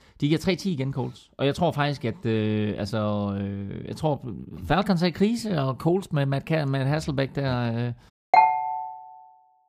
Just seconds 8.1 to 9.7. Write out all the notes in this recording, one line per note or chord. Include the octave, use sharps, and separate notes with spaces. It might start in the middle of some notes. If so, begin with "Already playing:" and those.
F#5 A5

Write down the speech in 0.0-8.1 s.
De giver 3-10 igen, Colts. Og jeg tror faktisk, at øh, altså, øh, jeg tror, Falcons er i krise, og Colts med Matt, Ka- Matt Hasselbeck der, øh,